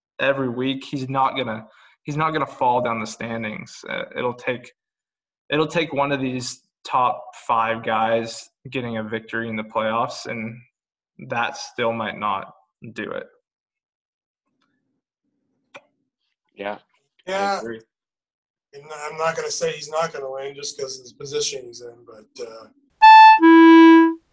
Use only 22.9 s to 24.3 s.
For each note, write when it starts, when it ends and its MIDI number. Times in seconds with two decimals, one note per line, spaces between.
23.03 23.32 81
23.41 24.09 64